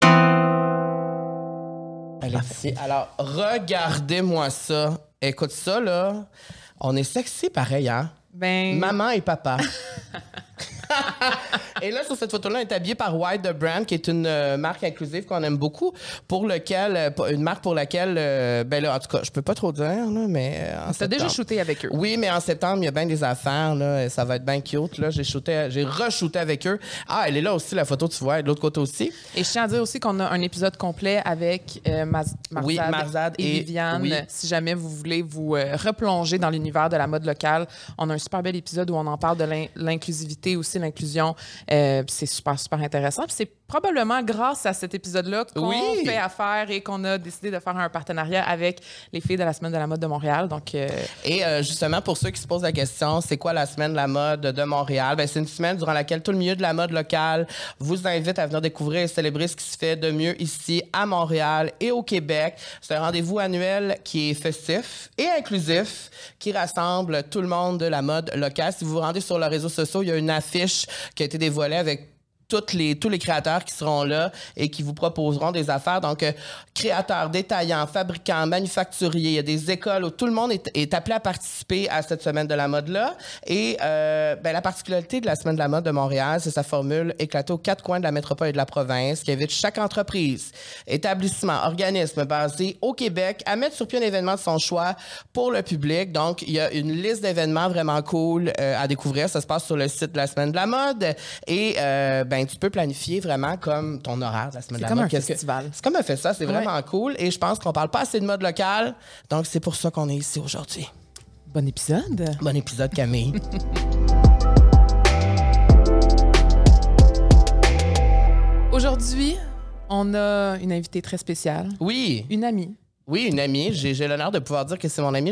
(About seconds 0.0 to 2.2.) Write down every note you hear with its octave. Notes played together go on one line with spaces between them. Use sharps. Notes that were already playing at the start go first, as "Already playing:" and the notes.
E3 B3 C4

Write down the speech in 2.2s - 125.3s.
Elle est ici. Alors, regardez-moi ça. Écoute ça, là. On est sexy pareil, hein? Ben, Maman et papa. et là, sur cette photo-là, on est habillé par White the Brand, qui est une euh, marque inclusive qu'on aime beaucoup, pour lequel, euh, une marque pour laquelle, euh, ben là, en tout cas, je peux pas trop dire, là, mais t'as déjà shooté avec eux. Oui, mais en septembre, il y a bien des affaires, là. et Ça va être bien cute, là. J'ai shooté, j'ai re-shooté avec eux. Ah, elle est là aussi, la photo, tu vois, de l'autre côté aussi. Et je tiens à dire aussi qu'on a un épisode complet avec euh, Maz- Marzad, Oui, Marzad et, et- Viviane. oui. Si jamais vous voulez vous replonger dans l'univers de la mode locale, on a un super bel épisode où on en parle de l'in- l'inclusivité aussi, l'inclusion. Euh, c'est super, super intéressant. C'est probablement grâce à cet épisode-là qu'on Oui. fait affaire et qu'on a décidé de faire un partenariat avec les filles de la Semaine de la mode de Montréal. Donc, euh, Et euh, justement, pour ceux qui se posent la question, c'est quoi la semaine de la mode de Montréal? Ben, c'est une semaine durant laquelle tout le milieu de la mode locale vous invite à venir découvrir et célébrer ce qui se fait de mieux ici à Montréal et au Québec. C'est un rendez-vous annuel qui est festif et inclusif, qui rassemble tout le monde de la mode locale. Si vous vous rendez sur les réseaux sociaux, il y a une affiche qui a été dévoilée avec toutes les, tous les créateurs qui seront là et qui vous proposeront des affaires. Donc, euh, créateurs, détaillants, fabricants, manufacturiers, il y a des écoles où tout le monde est, est appelé à participer à cette semaine de la mode-là. Et euh, ben, la particularité de la semaine de la mode de Montréal, c'est sa formule éclatée aux quatre coins de la métropole et de la province qui invite chaque entreprise, établissement, organisme basé au Québec à mettre sur pied un événement de son choix pour le public. Donc, il y a une liste d'événements vraiment cool euh, à découvrir. Ça se passe sur le site de la semaine de la mode et euh, ben tu peux planifier vraiment comme ton horaire de la semaine de la comme mode. que- festival. C'est comme un festival, c'est Ouais. vraiment cool et je pense qu'on parle pas assez de mode locale. Donc, c'est pour ça qu'on est ici aujourd'hui. bon épisode. Bon épisode, Camille. Aujourd'hui, on a une invitée très spéciale, oui, une amie. oui, une amie. J'ai l'honneur de pouvoir dire que c'est mon amie.